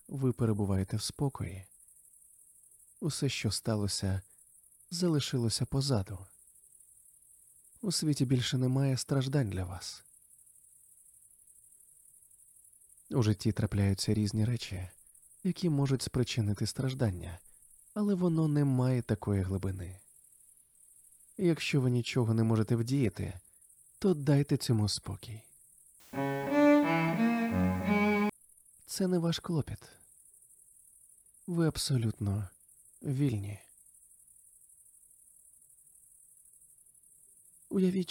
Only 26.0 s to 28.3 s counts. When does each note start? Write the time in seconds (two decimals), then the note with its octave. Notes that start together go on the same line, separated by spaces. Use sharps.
26.14 C#3
26.50 D4
26.86 E3
27.16 A#3
27.53 F#2
27.84 G#3